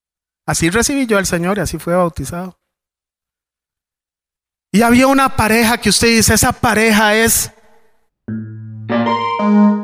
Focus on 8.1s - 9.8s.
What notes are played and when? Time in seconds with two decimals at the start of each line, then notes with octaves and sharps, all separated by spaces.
8.28 A2
8.90 A#2 D5
9.06 A#4 C6
9.39 G#3